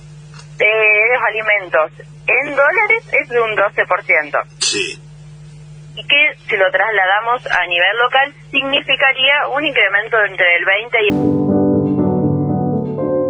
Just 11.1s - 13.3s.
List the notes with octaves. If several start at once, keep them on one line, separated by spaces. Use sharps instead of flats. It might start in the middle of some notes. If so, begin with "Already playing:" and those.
Already playing: D3 G3 B3 D4
D3
G3 B3 D4
D3
F#3 B3 D4
D3
F#3 B3 D4
A3
D4 F#4 C5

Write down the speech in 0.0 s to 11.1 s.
de los alimentos en dólares es de un 12%. Sí. Y que si lo trasladamos a nivel local significaría un incremento entre el 20 y